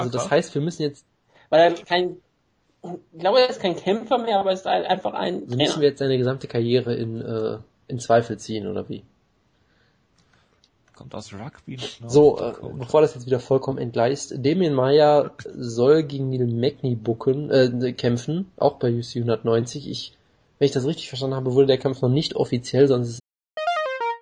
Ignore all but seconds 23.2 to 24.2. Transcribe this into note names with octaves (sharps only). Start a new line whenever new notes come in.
D#5
F5
D#5
C5
A#4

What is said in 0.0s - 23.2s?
Also das heißt, wir müssen jetzt, weil er kein, ich glaube, er ist kein Kämpfer mehr, aber er ist ein, einfach ein also müssen wir jetzt seine gesamte Karriere in äh, in Zweifel ziehen oder wie? Kommt aus Rugby. So, äh, bevor das jetzt wieder vollkommen entgleist, Damien Meyer soll gegen Neil Magny bucken, äh, kämpfen, auch bei UC 190. Ich, wenn ich das richtig verstanden habe, wurde der Kampf noch nicht offiziell, sondern es ist